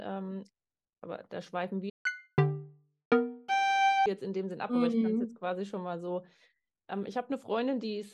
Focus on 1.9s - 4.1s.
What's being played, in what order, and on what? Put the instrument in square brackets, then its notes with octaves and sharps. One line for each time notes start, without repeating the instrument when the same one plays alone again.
[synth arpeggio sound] F#6 C7
D3 G4
B3 A#4
[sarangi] G5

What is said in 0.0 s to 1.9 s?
ähm, aber da schweifen wir